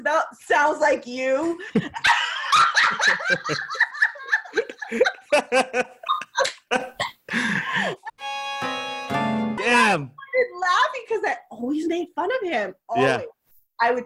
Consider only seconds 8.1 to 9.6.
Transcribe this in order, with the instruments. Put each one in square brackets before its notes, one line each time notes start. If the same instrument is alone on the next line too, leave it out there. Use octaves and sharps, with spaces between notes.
[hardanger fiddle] C#5 G#5
[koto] C4 B4 D#5
[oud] G2 A3 B3 [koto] C#3 D4 [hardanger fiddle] F5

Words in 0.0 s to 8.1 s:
about sounds like you?" Damn.